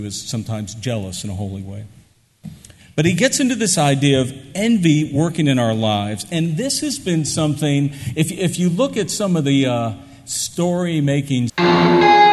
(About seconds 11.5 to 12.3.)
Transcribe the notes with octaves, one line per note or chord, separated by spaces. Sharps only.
E2 F3
G#4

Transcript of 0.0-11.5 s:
as sometimes jealous in a holy way. But he gets into this idea of envy working in our lives. And this has been something, if, if you look at some of the uh, story making